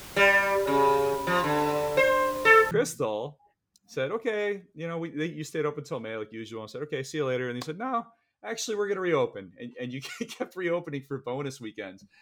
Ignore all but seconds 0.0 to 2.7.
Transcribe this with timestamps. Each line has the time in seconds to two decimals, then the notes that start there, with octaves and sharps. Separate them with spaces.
0.16 G3
0.67 C#3
1.27 F3
1.44 D3
1.97 C5
2.45 A4